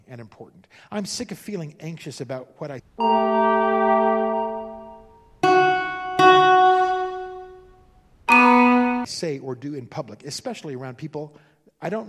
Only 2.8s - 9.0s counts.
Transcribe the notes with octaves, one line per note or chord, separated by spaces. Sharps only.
A3 G4 A#5
F#4
F#4
B3 A#5 D6 D#7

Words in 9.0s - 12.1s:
say or do in public, especially around people I don't